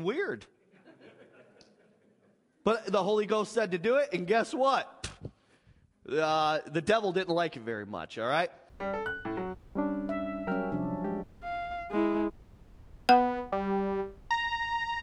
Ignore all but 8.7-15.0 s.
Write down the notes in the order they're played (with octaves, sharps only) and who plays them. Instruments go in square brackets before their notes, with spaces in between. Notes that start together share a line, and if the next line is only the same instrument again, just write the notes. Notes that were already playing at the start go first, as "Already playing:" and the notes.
[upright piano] G3
A4
F#6
A2
F#3
[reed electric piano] G3 C#4 D4
[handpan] E5
[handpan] F#3 G3 C#4 [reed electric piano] A#4 G5 F6
[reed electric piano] C3 [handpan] F3 D4
[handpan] G#3 [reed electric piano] G4
[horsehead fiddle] F5
G#3 E4
[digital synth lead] B3 [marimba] F#5
[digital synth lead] G3
A#5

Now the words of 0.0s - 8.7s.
weird. But the Holy Ghost said to do it, and guess what? Uh, the devil didn't like it very much, all right?